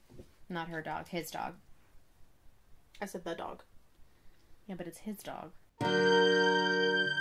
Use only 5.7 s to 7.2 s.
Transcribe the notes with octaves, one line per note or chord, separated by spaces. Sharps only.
D3 F#3 A#4 G6